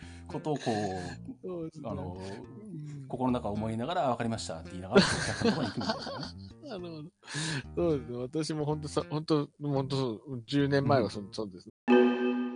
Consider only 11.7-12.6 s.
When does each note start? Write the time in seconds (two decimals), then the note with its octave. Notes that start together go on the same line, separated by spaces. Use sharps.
11.88 B3 F#4 B4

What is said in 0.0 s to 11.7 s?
ことをこう、そうね。あの、うん。心の中思いながら分かりましたって言いながら、お客さんのところに行くみたいなそうですね。私も本当さ、本当本当そう、10年前はそ,、うそうです。